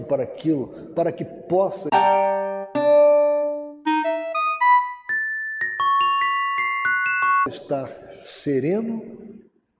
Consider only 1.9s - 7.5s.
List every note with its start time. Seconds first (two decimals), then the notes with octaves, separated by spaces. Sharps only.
1.92 G3 F#5 G5 A5 A#5
2.75 D4
3.86 D#4
4.04 E5
4.34 D#6
4.61 B5
5.09 A6
5.61 A#6
5.80 C#6
6.01 F7
6.21 B6
6.58 C7
6.85 F#6
7.06 E7
7.22 C#6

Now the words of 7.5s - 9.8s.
estar sereno